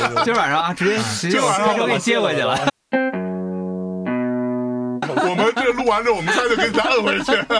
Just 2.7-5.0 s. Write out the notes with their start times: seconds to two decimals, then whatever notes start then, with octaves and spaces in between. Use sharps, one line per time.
2.93 C4
3.13 F#2
4.06 B2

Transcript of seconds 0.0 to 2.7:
今儿晚上啊，直接直接今晚上开车给你接回去了。